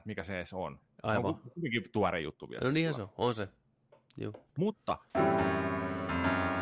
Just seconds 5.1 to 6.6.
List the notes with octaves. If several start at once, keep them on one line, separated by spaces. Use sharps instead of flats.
F#2 A2 E3 G3 C4 E4
F#2
F2
F#2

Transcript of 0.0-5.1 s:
että mikä se edes on. Aivan. Se on kuitenkin tuore juttu vielä. No niinhän se on, on se. Joo. Mutta